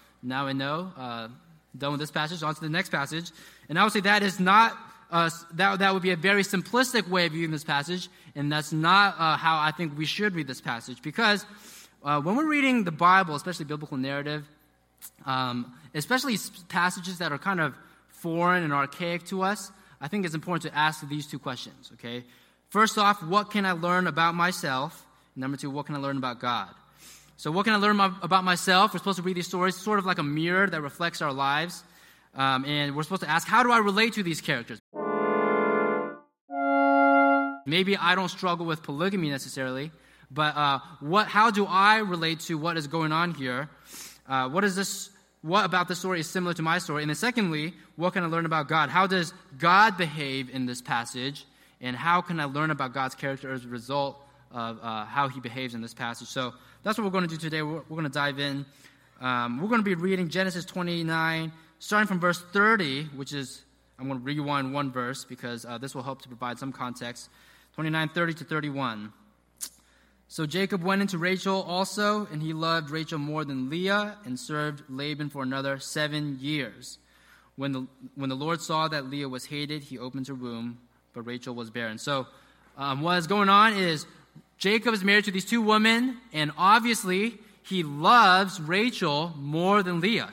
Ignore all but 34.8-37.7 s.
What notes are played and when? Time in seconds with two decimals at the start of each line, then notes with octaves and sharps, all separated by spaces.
34.95 E3 G#3 A3 B3 D4 F4
36.52 C#4 F5